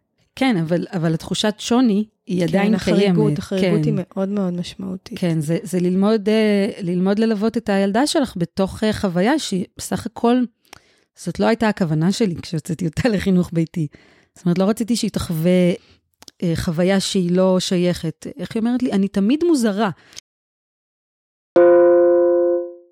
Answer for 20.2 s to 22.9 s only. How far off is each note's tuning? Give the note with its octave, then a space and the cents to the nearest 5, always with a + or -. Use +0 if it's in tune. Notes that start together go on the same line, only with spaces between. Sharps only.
F4 +0 C5 +0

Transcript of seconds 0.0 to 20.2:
כן, אבל, אבל התחושת שוני היא כן, עדיין החריגות, קיימת. החריגות, החריגות כן. היא מאוד מאוד משמעותית. כן, זה, זה ללמוד, אה, ללמוד ללוות את הילדה שלך בתוך אה, חוויה שהיא בסך הכל, זאת לא הייתה הכוונה שלי כשהוצאתי אותה לחינוך ביתי. זאת אומרת, לא רציתי שהיא תחווה אה, חוויה שהיא לא שייכת. איך היא אומרת לי? אני תמיד מוזרה.